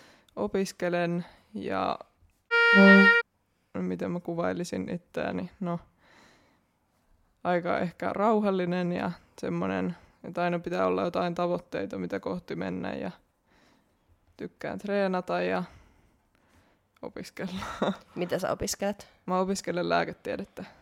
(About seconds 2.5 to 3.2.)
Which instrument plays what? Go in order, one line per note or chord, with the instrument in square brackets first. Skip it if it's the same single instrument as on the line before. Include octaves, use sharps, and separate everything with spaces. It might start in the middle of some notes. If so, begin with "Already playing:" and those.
Already playing: [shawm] A#4
[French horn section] G3